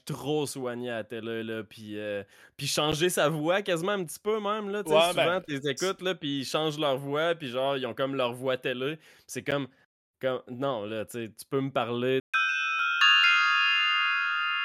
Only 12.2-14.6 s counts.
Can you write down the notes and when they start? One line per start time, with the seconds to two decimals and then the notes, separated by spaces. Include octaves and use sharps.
12.34 E6 F#6 G6 D#7
12.49 E7
12.79 F6
13.01 C#6 D#6 F#6 G#6 A6 F7
13.23 F6 C7 D#7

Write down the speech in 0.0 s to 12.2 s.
trop soigné à la télé là puis euh, puis changer sa voix quasiment un petit peu même là, Ouais, souvent ben, tu les écoutes là puis ils changent leur voix puis genre ils ont comme leur voix télé, c'est comme comme, non, là, tu peux me parler.